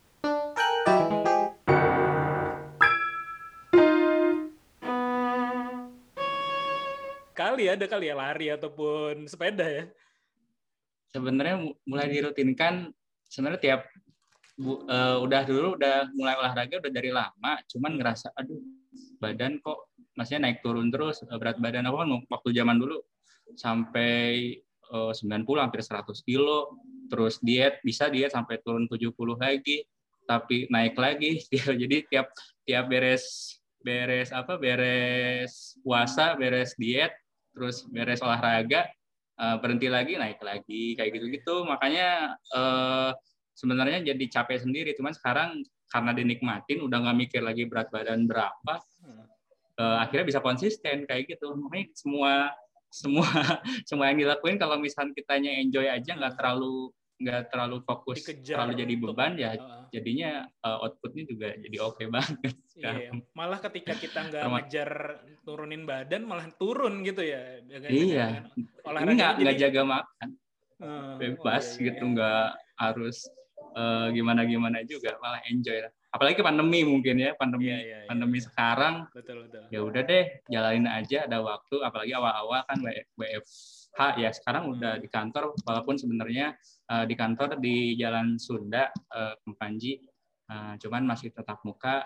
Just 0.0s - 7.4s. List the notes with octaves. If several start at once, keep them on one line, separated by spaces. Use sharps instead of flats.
D4
A4 A#4 G5 G#5 F#6
F#3 E4 G4 D5 D#5
E3 G#3 E4
E3 G#3
F3 G#3 G4 G#4
F#1 C2 F2 D3 F#4 C#7
E6 G#6 D7
D#4 F4
B3
C#5